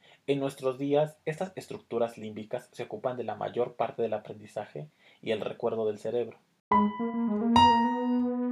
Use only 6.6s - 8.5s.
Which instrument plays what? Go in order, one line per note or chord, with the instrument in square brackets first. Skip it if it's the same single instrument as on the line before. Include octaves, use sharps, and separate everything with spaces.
[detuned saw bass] G#3 [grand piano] B5
[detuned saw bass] A#3
A#3
G#3
A#3
[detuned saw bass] B3 [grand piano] A#5
[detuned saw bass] A#3
B3